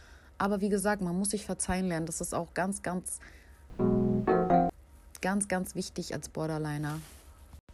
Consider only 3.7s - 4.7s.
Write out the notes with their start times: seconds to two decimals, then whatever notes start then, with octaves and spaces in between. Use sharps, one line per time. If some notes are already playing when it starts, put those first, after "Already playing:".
3.79 B2 F#3 G#3
4.27 F3 A3 D#4 F#4 A#4 F#5
4.50 F3 C4 F5 F#5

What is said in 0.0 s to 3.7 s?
Aber wie gesagt, man muss sich verzeihen lernen. Das ist auch ganz, ganz,